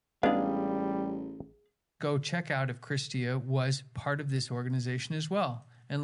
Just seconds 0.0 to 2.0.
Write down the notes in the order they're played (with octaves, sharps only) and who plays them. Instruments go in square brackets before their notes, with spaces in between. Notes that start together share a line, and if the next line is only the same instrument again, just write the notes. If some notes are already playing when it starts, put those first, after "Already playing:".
[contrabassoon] A1 [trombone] G3 [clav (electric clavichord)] G#3 B3 D4 [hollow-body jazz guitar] G#4 F5